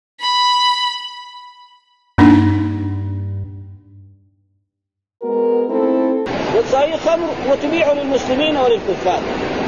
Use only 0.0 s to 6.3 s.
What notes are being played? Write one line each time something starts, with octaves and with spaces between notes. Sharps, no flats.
B5
G2 A#3 D4 D#4
G#3 B3 F#4 A#4
A3 C4 D#4 E4 A4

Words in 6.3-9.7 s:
وتسويه خمر وتبيعه للمسلمين وللكفار.